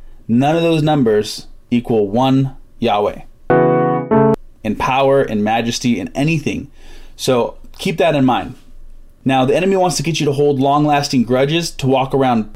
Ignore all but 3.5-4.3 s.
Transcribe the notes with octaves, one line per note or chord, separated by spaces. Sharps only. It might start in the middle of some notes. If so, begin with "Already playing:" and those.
Already playing: C#3 E3 B3 F#4
C#3 A3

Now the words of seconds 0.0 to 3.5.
none of those numbers equal one Yahweh